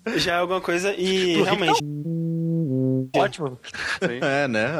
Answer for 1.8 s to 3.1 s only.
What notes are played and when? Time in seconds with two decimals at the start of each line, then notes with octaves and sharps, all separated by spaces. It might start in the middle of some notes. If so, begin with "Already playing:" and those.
Already playing: D3
2.04 E3
2.67 C3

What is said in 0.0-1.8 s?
Já é alguma coisa e Pro Rick realmente.